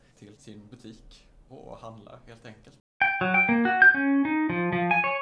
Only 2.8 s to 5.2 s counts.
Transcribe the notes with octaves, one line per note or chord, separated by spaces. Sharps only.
G5
F#3
G5
A#3
F#4
G6
C#4
D#4
F3
F3
G#5
C#5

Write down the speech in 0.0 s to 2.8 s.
till sin butik och handlar helt enkelt.